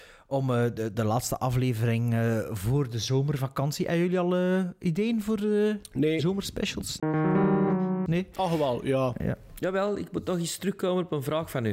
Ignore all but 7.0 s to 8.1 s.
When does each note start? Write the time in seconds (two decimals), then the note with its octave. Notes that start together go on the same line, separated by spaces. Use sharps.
7.03 D#3
7.14 D#3
7.24 F#3
7.35 G3
7.67 F#3